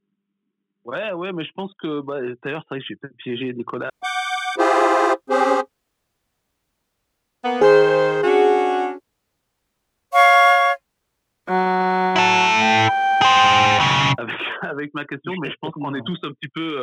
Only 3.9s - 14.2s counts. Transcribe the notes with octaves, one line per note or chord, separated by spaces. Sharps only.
F#5 D6 G6
E4 F4 G4 G#4 C5
C4 C#4 G4 G#4 C5
A#3 B3
D#3 G#4 C5
C#4 D4 F#4
C#5 F5 C#6
F#3
E4 A4
G5
G#4 C5
B1 C#3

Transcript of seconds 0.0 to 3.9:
Ouais, ouais, mais je pense que, bah, d'ailleurs, c'est vrai que j'ai peut-être piégé Nicolas